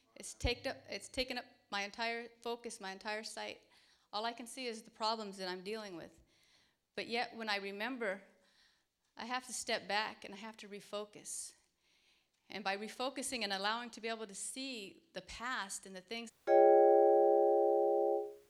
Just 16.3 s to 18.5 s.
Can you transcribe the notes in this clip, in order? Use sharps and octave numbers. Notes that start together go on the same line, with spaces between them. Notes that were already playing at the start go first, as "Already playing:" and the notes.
F4 G#4 C#5 D#5 G5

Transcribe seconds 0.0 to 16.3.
It's, taked up, it's taken up my entire focus, my entire sight. All I can see is the problems that I'm dealing with. But yet, when I remember, I have to step back and I have to refocus. And by refocusing and allowing to be able to see the past and the things